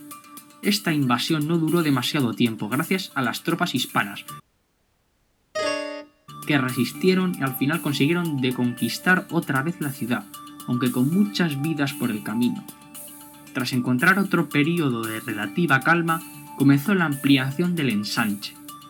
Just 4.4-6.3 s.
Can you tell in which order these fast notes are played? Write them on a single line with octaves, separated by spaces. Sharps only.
D#5 G#4 D4 C#5